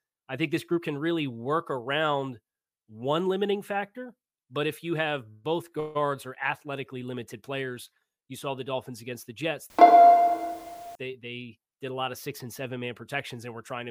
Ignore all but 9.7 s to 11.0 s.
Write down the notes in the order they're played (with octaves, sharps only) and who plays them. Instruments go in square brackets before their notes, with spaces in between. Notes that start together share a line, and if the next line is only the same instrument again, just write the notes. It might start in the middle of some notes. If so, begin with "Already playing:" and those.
[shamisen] E4 F5